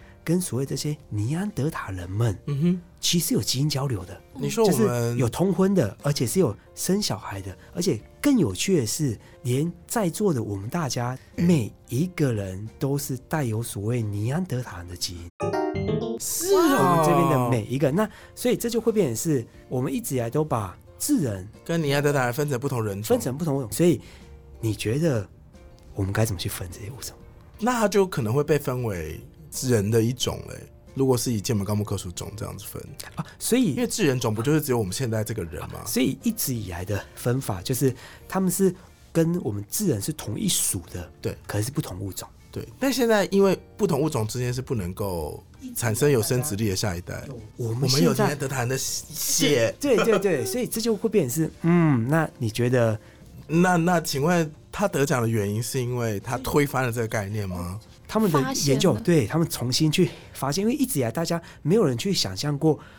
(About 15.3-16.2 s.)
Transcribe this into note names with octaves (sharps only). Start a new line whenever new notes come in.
G#1 F3 G4 G#4 D5 D#6
D#4 F#4 G4 F5 G5 A#5
G1 D#2 G3 C7
D#2 A#2 E3 G#3 A3
A3 A#3 F4